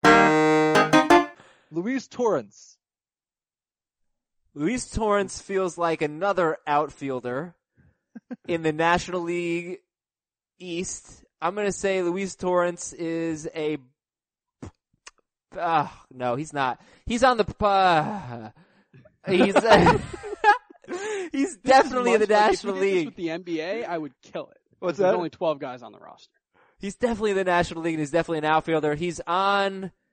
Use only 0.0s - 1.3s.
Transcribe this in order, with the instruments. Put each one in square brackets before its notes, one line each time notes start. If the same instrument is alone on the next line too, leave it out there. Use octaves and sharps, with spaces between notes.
[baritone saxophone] D#3 [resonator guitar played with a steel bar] G3 A#3
[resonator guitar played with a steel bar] G#3 C4
C4 D#4
D4 F4